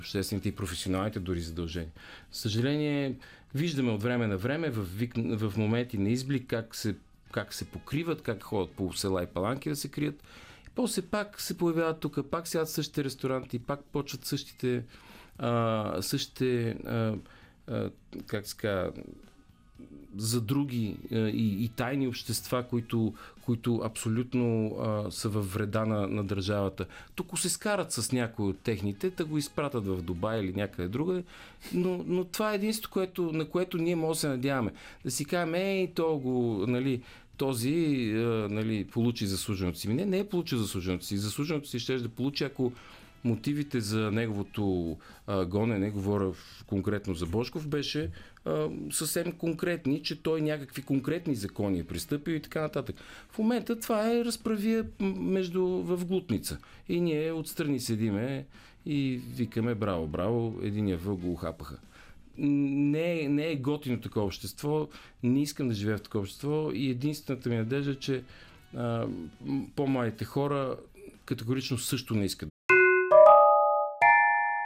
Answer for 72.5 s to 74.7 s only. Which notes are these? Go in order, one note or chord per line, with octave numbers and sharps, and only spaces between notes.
F#4 C6 F#6 C7 D#7 E7
D5 D#5 B5 D6
D5 E5 G#5 D#6
F5 G#5 A#5 A6 C7 D7